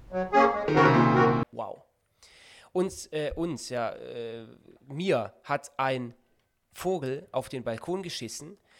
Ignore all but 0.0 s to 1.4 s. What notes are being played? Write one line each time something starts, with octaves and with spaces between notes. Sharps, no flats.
F#3
A#3 C#4 G#4
G#3
D#3
C#3 C4 F#4 A#4
C3
A#2 G#3
C4 F#4 A#4